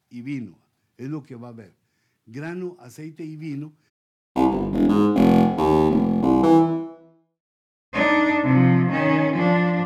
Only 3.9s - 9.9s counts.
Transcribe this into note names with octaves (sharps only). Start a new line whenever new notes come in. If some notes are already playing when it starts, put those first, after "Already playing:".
C2
G1
E1
G#2
F1
D#2
F1
C2
E3
D4 D#4
C3 F3
D#3 C#4
F3 D4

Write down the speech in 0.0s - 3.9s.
y vino. Es lo que va a haber. Grano, aceite y vino.